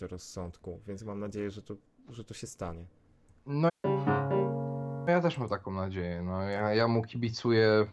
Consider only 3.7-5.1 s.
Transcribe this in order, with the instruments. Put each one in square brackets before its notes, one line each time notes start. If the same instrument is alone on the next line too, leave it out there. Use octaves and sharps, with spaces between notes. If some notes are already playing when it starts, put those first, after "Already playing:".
[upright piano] C#3 [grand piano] G3
[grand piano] G#2 G#3 [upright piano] C#3
[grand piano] G3 [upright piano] A#3